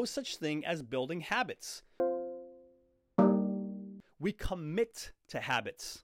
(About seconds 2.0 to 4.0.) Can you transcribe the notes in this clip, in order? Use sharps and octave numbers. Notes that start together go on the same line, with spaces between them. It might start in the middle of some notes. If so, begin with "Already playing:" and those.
Already playing: C4 F4 C5 F5
G3 A#3 D#4 G4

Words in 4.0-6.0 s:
We commit to habits.